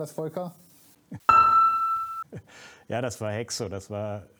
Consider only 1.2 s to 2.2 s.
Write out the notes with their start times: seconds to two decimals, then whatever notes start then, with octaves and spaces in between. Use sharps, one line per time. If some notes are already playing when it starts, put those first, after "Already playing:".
1.29 E6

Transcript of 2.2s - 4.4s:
Ja, das war Hexo. Das war